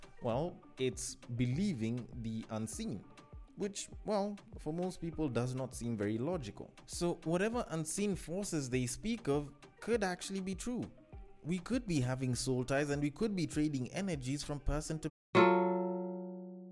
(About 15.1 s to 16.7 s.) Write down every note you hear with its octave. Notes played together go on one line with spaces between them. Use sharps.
F#3 F4 A4